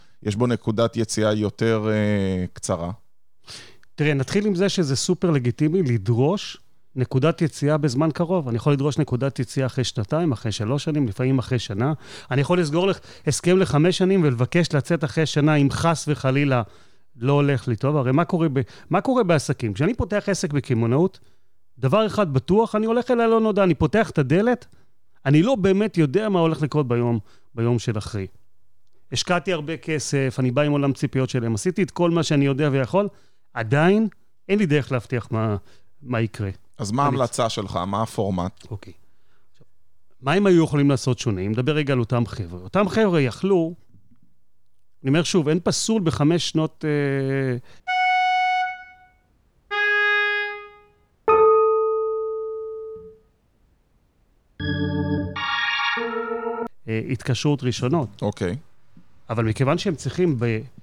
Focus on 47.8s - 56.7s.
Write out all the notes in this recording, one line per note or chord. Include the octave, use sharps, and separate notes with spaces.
F#5
G#4
A4 D#6
F#2 D3 D4 G#6
G#5 A#5 C#6 D6 F6 A#6
A#3 A4 A#4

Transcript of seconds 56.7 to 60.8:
אה, התקשרות ראשונות, אוקיי. אבל מכיוון שהם צריכים ב,